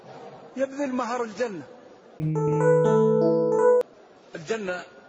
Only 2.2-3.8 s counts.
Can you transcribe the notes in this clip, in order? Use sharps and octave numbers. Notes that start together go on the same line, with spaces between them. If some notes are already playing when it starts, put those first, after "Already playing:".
Already playing: D#3
A4
D#3 A4
B4
A3 A4
E4
A4
B4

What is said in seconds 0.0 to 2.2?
يبذل مهر الجنة.